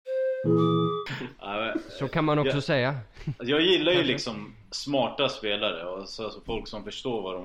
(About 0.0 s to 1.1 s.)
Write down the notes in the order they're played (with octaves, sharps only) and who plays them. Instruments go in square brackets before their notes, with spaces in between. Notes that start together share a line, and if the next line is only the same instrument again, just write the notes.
[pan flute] C5
[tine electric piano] A#2 E3 [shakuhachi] G#4
[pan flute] D6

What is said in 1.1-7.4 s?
ja, men, Så kan man också Ja. säga. Alltså, Jag gillar ju liksom smarta spelare och så, alltså folk som förstår vad de